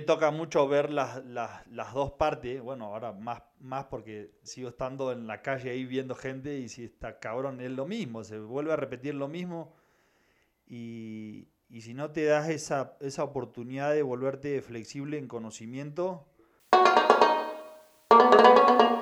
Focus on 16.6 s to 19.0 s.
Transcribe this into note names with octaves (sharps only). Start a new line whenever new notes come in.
F#4
F4
D#4
C#4
D#4
A#3
B3
G#3
A#3
B3
C#4
B3
A#3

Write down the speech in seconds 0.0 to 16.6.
toca mucho ver las, dos partes, bueno, ahora más, más porque sigo estando en la calle ahí viendo gente y si está cabrón es lo mismo, se vuelve a repetir lo mismo y, si no te das esa, oportunidad de volverte flexible en conocimiento